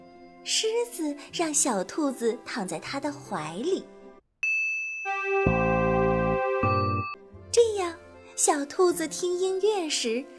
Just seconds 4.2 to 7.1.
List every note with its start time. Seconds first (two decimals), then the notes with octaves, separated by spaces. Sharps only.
4.43 E7
5.05 G4
5.46 A1 C5
6.63 G2 A#2 D6